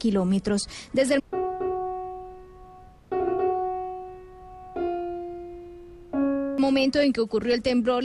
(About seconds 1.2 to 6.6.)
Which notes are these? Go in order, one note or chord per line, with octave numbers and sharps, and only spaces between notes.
F#4
F#4
F#4
F4
F#4
F#4
F4
C#4